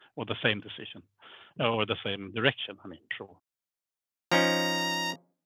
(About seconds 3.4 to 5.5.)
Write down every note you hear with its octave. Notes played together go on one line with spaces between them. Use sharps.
F3 C#4 D#4 A#5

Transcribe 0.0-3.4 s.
or the same decision or the same direction. I mean, sure.